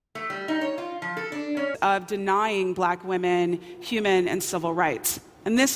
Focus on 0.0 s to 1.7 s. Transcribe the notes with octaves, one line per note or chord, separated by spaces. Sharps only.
A3
G3
D#4
C#5
F4
F3
A4
D4
C#4